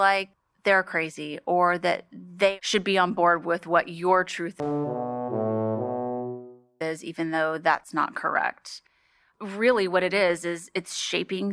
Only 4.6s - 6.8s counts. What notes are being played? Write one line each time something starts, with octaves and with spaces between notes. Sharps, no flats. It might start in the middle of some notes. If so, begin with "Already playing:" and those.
Already playing: D3
B2
A2
B2